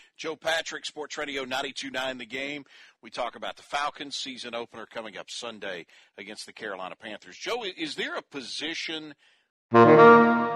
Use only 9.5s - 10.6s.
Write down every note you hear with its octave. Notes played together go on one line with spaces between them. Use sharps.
A#2
D#3
A#3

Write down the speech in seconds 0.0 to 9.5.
Joe Patrick, Sports Radio 92.9 The Game. We talk about the Falcons season opener coming up Sunday against the Carolina Panthers. Joe, is there a position–